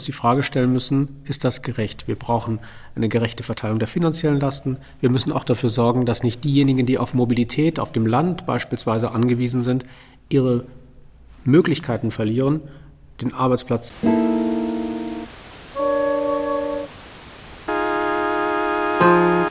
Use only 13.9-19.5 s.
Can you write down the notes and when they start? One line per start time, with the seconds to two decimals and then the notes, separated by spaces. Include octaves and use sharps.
14.03 A#3 D#4 E4 A4
15.76 D4 A#4 C#5
17.68 D#4 F4 G#4
19.00 F3